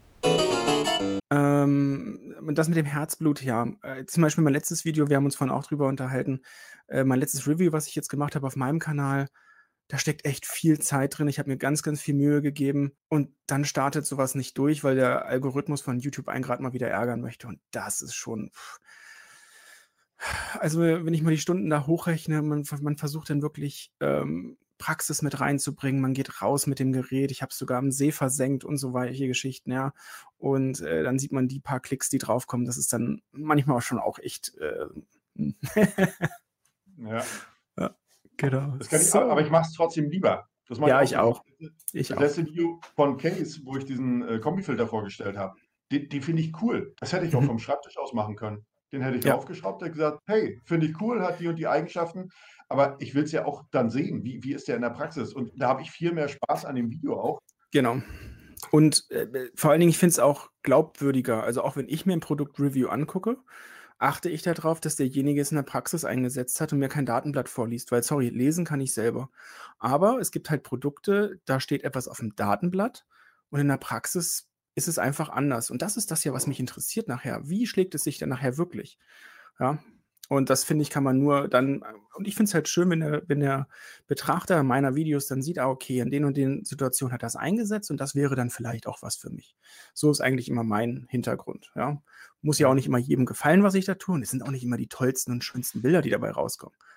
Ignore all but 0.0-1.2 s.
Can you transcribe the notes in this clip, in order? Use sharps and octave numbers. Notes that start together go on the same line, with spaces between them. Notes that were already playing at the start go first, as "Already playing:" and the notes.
E2 C#3 A3 F#4 B4
F#3 D#4 F#4 G4 D#5
A#2 A#3 C#4 F4
D3 A3 E4 F#4 G#4 C6
E4 F5 F#5 A5 A#5 C#6
G2